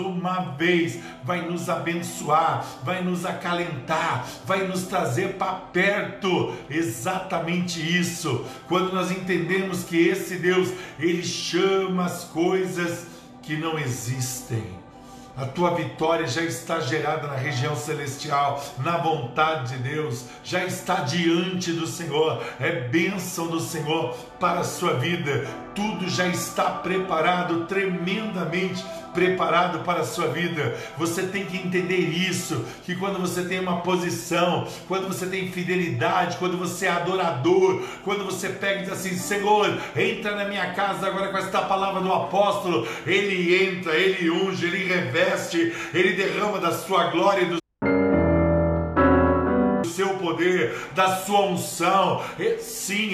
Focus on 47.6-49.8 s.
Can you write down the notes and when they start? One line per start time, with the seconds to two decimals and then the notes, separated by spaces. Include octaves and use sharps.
47.82 F#2 G3 A#4 C7
48.12 E1 E3 D5
48.96 E1 C4 C#4 F#4 B5 E6
49.46 G3 B3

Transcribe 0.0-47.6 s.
uma vez vai nos abençoar, vai nos acalentar, vai nos trazer para perto. Exatamente isso. Quando nós entendemos que esse Deus, ele chama as coisas que não existem a tua vitória já está gerada na região celestial, na vontade de Deus, já está diante do Senhor, é bênção do Senhor para a sua vida, tudo já está preparado tremendamente preparado para a sua vida. Você tem que entender isso, que quando você tem uma posição, quando você tem fidelidade, quando você é adorador, quando você pega e diz assim, Senhor, entra na minha casa agora com esta palavra do apóstolo, ele entra, ele unge, ele reveste, ele derrama da sua glória do